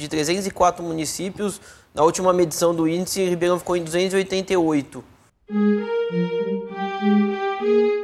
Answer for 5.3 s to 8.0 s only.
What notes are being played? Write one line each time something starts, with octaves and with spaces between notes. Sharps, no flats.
G#3 G#4
A#4
F3 A#4
G3
G3 G4
G#3
G4
A#3 G#4